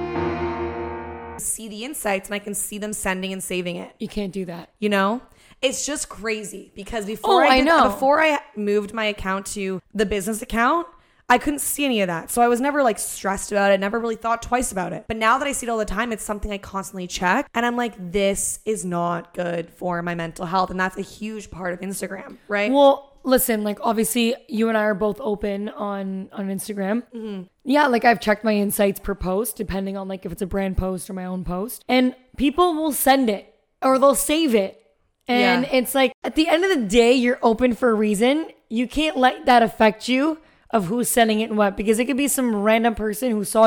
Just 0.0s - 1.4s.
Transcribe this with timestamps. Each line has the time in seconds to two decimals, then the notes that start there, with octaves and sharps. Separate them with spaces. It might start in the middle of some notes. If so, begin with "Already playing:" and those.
Already playing: D#2 D#3 F4
0.15 E2 E3